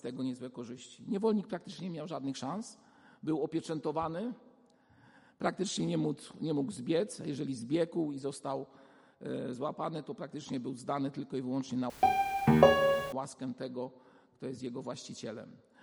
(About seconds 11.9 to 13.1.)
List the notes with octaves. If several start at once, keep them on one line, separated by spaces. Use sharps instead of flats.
G5
D#2
C#5